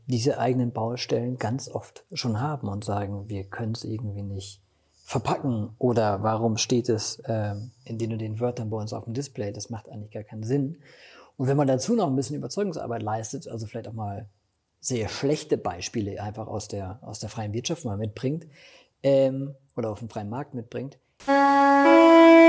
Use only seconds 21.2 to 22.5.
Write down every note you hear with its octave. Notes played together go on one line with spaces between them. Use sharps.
C#4
E4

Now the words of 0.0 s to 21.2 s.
diese eigenen Baustellen ganz oft schon haben und sagen, wir können es irgendwie nicht verpacken oder warum steht es äh, in den und den Wörtern bei uns auf dem Display? Das macht eigentlich gar keinen Sinn. Und wenn man dazu noch ein bisschen Überzeugungsarbeit leistet, also vielleicht auch mal sehr schlechte Beispiele einfach aus der, aus der freien Wirtschaft mal mitbringt ähm, oder auf dem freien Markt mitbringt,